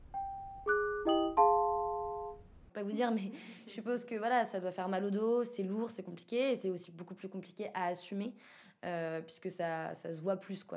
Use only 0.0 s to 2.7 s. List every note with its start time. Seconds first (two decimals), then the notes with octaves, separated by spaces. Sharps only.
0.14 G5
0.66 G#4 D6 F#6
1.05 E4 G4 D#5 G5 D#6 F#7
1.37 G#4 F5 A5 C6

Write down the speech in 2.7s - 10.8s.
peux pas vous dire. Mais je suppose que voilà, ça doit faire mal au dos, c'est lourd, c'est compliqué. Et c'est aussi beaucoup plus compliqué à assumer, euh, puisque ça, ça se voit plus, quoi.